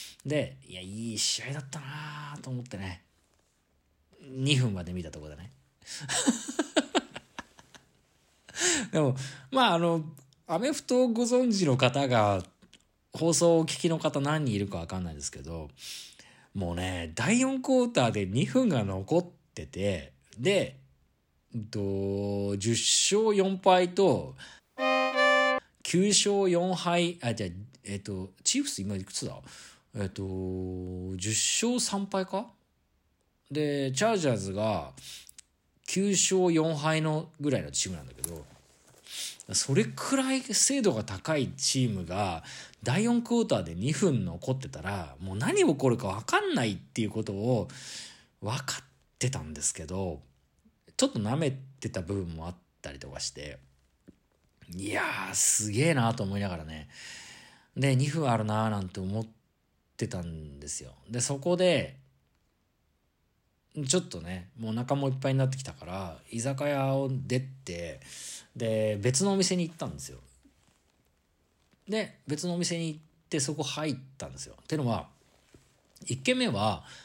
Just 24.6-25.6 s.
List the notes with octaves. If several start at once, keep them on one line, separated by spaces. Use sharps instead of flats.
C4 D#5
C4 D5